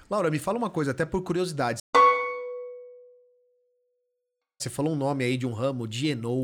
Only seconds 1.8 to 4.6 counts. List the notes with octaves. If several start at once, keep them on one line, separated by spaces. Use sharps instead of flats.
B4 C#6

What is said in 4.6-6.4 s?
Você falou um nome aí de um ramo, DNO.